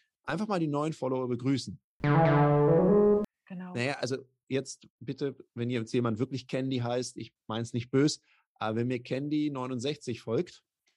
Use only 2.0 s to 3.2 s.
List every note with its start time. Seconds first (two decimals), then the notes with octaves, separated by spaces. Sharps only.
2.04 D3
2.14 E3
2.25 D3
2.68 E3
2.78 F#3
2.88 G#3